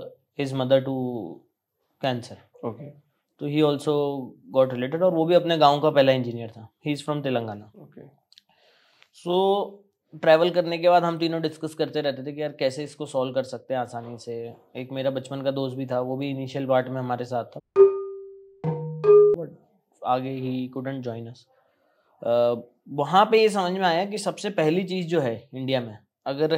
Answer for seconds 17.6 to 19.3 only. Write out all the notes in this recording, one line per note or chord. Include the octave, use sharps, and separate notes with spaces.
G4
D#3
G#4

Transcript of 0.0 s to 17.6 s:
his mother to cancer okay तो ही ऑल्सो गॉट रिलेटेड और वो भी अपने गाँव का पहला इंजीनियर था। He is from Telangana okay so travel करने के बाद हम तीनों डिस्कस करते रहते थे कि यार कैसे इसको सॉल्व कर सकते हैं आसानी से। एक मेरा बचपन का दोस्त भी था वो भी इनिशियल पार्ट में हमारे साथ था